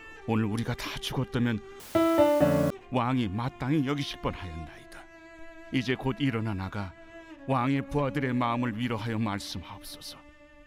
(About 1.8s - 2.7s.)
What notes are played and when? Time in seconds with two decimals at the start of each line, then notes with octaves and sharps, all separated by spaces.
1.95 E4
2.18 D4
2.40 F2 D3 A3 C#4 D4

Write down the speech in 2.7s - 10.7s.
왕이 마땅히 여기실 뻔하였나이다. 이제 곧 일어나 나가 왕의 부하들의 마음을 위로하여 말씀하옵소서.